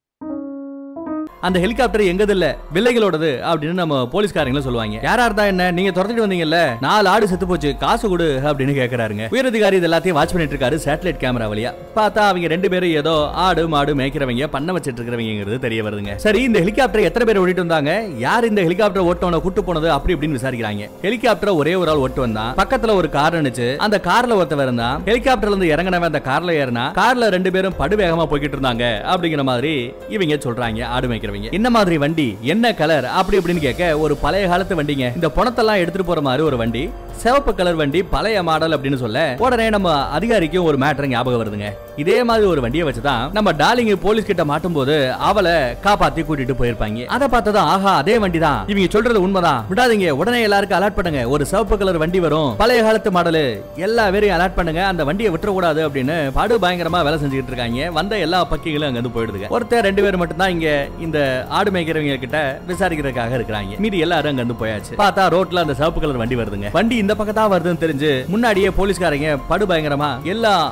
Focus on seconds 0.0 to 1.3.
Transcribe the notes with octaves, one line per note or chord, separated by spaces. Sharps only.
D#4
C#4
E4
D#4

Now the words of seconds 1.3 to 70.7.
அந்த ஹெலிகாப்டர் எங்கது இல்ல வில்லைகளோடது அப்படின்னு நம்ம போலீஸ்காரங்களும் சொல்லுவாங்க. யாரா இருந்தா என்ன? நீங்க துரத்திட்டு வந்தீங்கல்ல? நாலு ஆடு செத்து போச்சு. காசு கொடு அப்படின்னு அப்படின்னு கேக்குறாருங்க. உயரதிகாரி இது எல்லாத்தையும் வாட்ச் பண்ணிட்டு இருக்காரு சேட்டலைட் கேமரா வழியா. பார்த்தா அவங்க ரெண்டு பேரும் ஏதோ ஆடு மாடு மேய்க்கிறவங்க பண்ண வச்சிட்டு இருக்கிறவங்கிறது தெரிய வருதுங்க. சரி இந்த ஹெலிகாப்டர் எத்தனை பேர் ஓடிட்டு வந்தாங்க? யார் இந்த ஹெலிகாப்டர் ஓட்டவன கூட்டு போனது? அப்படி இப்படின்னு விசாரிக்கிறாங்க. ஹெலிகாப்டர் ஒரே ஒரு ஆள் ஓட்டு வந்தான். பக்கத்துல ஒரு கார் நினைச்சு அந்த கார்ல ஒருத்தவர் இருந்தான். ஹெலிகாப்டர்ல இருந்து இறங்கினவன் அந்த கார்ல ஏறினா கார்ல ரெண்டு பேரும் படுவேகமா போய்கிட்டு இருந்தாங்க. அப்படிங்கிற மாதிரி இவங்க சொல்றாங்க ஆடு மேய்க்கிறவங்க. என்ன மாதிரி வண்டி? என்ன கலர் அப்படி அப்படின்னு கேட்க ஒரு பழைய காலத்து வண்டிங்க. இந்த பணத்தெல்லாம் எடுத்துட்டு போற மாதிரி ஒரு வண்டி. சிவப்பு கலர் வண்டி பழைய மாடல் அப்படின்னு சொல்ல உடனே நம்ம அதிகாரிக்கும் ஒரு மேட்டர் ஞாபகம் வருதுங்க. இதே மாதிரி ஒரு வண்டியை வச்சுதான் நம்ம டார்லிங் போலீஸ் கிட்ட மாட்டும் போது அவளை காப்பாத்தி கூட்டிட்டு போயிருப்பாங்க. அதை பார்த்ததும் ஆஹா அதே வண்டி தான் இவங்க சொல்றது உண்மைதான். விடாதீங்க உடனே எல்லாருக்கும் அலர்ட் பண்ணுங்க. ஒரு சிவப்பு கலர் வண்டி வரும். பழைய காலத்து மாடலு எல்லா பேரையும் அலர்ட் பண்ணுங்க. அந்த வண்டியை விட்டுறக்கூடாது அப்படின்னு படு பயங்கரமா வேலை செஞ்சுக்கிட்டு இருக்காங்க. வந்த எல்லா பக்கிகளும் அங்க இருந்து போயிடுதுங்க. ஒருத்தர் ரெண்டு பேர் மட்டும் தான் இங்க இந்த ஆடு மேய்க்கிறவங்க கிட்ட விசாரிக்கிறதுக்காக இருக்கிறாங்க. மீதி எல்லாரும் அங்க இருந்து போயாச்சு. பார்த்தா ரோட்ல அந்த சிவப்பு கலர் வண்டி வருதுங்க. வண்டி இந்த பக்கம் தான் வருதுன்னு தெரிஞ்சு முன்னாடியே போலீஸ்காரங்க படு பயங்கரமா எல்லா